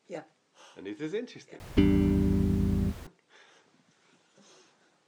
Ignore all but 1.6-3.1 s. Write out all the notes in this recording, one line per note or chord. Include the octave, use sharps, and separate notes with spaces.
G#1 E2 G3 D4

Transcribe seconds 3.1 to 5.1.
Yeah.